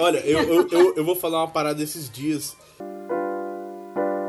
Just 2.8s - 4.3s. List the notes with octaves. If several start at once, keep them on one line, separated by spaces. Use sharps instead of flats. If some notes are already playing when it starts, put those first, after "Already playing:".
Already playing: G3 D4 F4
G3 D4 F4 B4
G3 D4 F4 B4